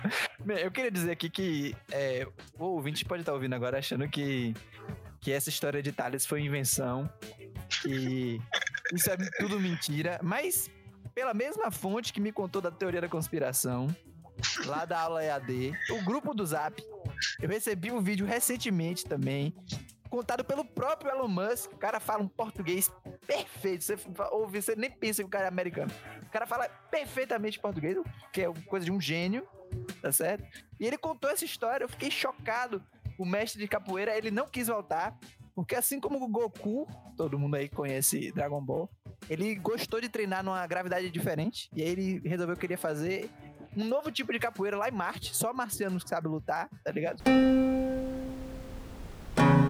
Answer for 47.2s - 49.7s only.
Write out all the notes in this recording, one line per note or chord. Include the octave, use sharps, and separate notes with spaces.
C4
E2 C#3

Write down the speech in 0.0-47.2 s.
Bem, eu queria dizer aqui que é, o ouvinte pode estar ouvindo agora achando que, que essa história de Thales foi invenção, que isso é tudo mentira, mas pela mesma fonte que me contou da teoria da conspiração, lá da aula EAD, o grupo do Zap, eu recebi um vídeo recentemente também, contado pelo próprio Elon Musk. O cara fala um português perfeito. Você ouve, você nem pensa que o cara é americano. O cara fala perfeitamente português, que é coisa de um gênio tá certo? E ele contou essa história, eu fiquei chocado. O mestre de capoeira, ele não quis voltar, porque assim como o Goku, todo mundo aí conhece Dragon Ball, ele gostou de treinar numa gravidade diferente, e aí ele resolveu que queria fazer um novo tipo de capoeira lá em Marte, só marcianos que sabem lutar, tá ligado?